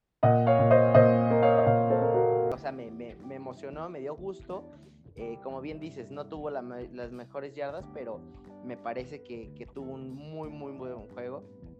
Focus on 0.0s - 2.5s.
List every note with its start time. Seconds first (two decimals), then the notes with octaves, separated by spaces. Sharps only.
0.23 A#2 D#5 F#5
0.47 C#5 F5
0.59 A#2
0.71 C5 D#5
0.94 A#2 C5 D#5
1.30 A#3
1.42 C#5 F5
1.58 D#5
1.66 A#2 C#5 F5
1.90 A4 C5
2.02 A#3
2.14 F#4 A#4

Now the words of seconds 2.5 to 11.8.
O sea, me, me, me emocionó, me dio gusto. Eh, como bien dices, no tuvo las mejores yardas, pero me parece que, tuvo un muy, muy buen juego.